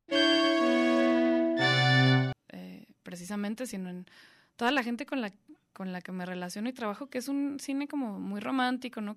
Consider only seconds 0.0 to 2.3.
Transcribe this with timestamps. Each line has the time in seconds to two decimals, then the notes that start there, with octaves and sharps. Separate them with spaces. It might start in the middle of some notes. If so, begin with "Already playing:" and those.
0.11 D4 E4 C#5 G6
0.60 B3
1.58 C3 D5 F#5 A6